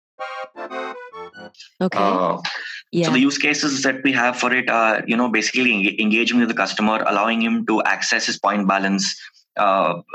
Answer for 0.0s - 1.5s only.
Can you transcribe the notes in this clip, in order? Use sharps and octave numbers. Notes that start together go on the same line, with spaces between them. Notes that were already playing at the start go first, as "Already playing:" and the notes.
C5 D#5 G5 C#6 F6
A3 C4 D4 E4 F4 A5
A3 C4 F#4 C5 F#5 D#6
B4
F2 A4 C#6
F2 G#2 F#6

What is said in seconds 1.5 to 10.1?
Okay. Uh, yeah. So the use cases that we have for it are, you know, basically engaging with the customer, allowing him to access his point balance, uh,